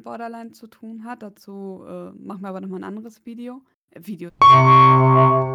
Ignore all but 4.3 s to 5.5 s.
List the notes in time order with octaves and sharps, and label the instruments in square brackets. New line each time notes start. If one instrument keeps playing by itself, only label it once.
[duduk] C3 [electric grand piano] C#6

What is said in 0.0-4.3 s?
Borderline zu tun hat. Dazu äh, machen wir aber nochmal ein anderes Video. Video